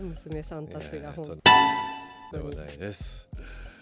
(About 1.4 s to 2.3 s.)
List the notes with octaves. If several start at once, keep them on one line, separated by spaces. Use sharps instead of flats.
A5 B5